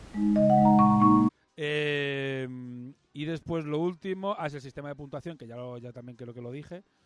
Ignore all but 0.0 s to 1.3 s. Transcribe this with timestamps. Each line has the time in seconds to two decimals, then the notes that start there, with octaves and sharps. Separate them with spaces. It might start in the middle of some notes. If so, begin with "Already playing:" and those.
0.14 G#3 D#4
0.36 C#3 D#5
0.50 F#5
0.58 G#3 D#4
0.65 A#5
0.79 A#2 C#6
0.90 A#5
1.00 A#3 D#4 C#6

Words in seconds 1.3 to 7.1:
Eh, y después lo último, ah, es el sistema de puntuación, que ya, lo- ya también creo que lo dije,